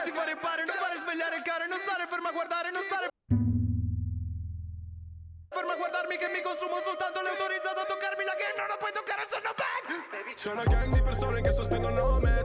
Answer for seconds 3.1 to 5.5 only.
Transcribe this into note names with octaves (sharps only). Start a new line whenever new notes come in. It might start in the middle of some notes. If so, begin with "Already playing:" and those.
E1 G#2 A#3 B3